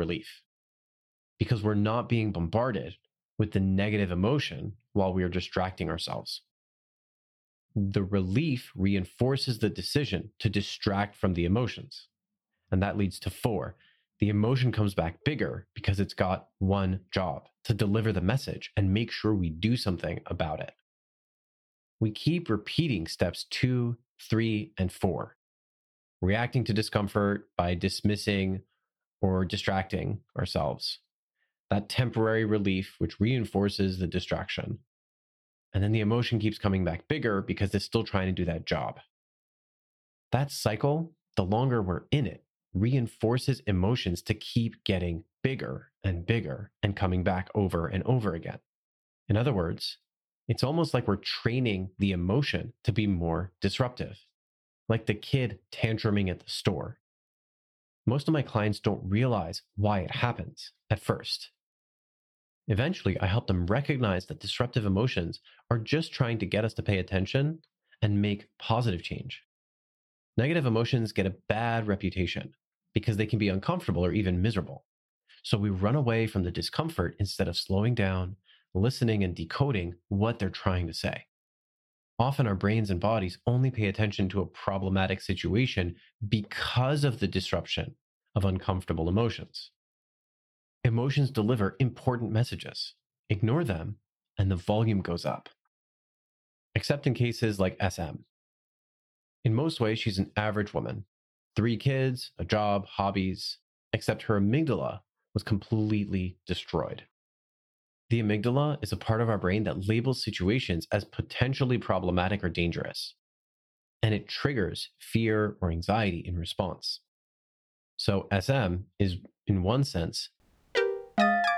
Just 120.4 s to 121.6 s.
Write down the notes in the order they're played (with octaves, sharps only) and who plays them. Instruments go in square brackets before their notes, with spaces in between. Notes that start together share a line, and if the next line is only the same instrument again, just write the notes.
[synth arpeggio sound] G4 A#4 B4
[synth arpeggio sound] G#3 D#5 D#6 [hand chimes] F5 A6
[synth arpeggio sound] G#5 D6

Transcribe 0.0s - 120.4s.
relief because we're not being bombarded with the negative emotion while we are distracting ourselves the relief reinforces the decision to distract from the emotions. And that leads to four. The emotion comes back bigger because it's got one job to deliver the message and make sure we do something about it. We keep repeating steps two, three, and four, reacting to discomfort by dismissing or distracting ourselves. That temporary relief, which reinforces the distraction, and then the emotion keeps coming back bigger because it's still trying to do that job. That cycle, the longer we're in it, reinforces emotions to keep getting bigger and bigger and coming back over and over again. In other words, it's almost like we're training the emotion to be more disruptive, like the kid tantruming at the store. Most of my clients don't realize why it happens at first. Eventually, I help them recognize that disruptive emotions are just trying to get us to pay attention and make positive change. Negative emotions get a bad reputation because they can be uncomfortable or even miserable. So we run away from the discomfort instead of slowing down, listening, and decoding what they're trying to say. Often our brains and bodies only pay attention to a problematic situation because of the disruption of uncomfortable emotions. Emotions deliver important messages. Ignore them, and the volume goes up. Except in cases like SM. In most ways, she's an average woman. Three kids, a job, hobbies, except her amygdala was completely destroyed. The amygdala is a part of our brain that labels situations as potentially problematic or dangerous, and it triggers fear or anxiety in response. So, SM is, in one sense,